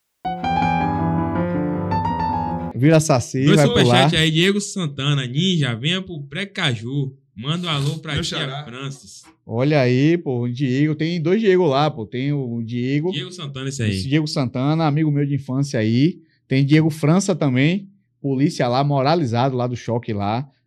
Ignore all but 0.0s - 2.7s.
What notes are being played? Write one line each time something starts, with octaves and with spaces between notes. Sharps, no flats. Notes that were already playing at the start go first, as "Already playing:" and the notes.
F3 F#5
E2 G5
G#5
E2 G5
G2 G#5
E3
E3
F3
D3
G2
E2 A5
A#5
E2
A5
E2 G#5
F3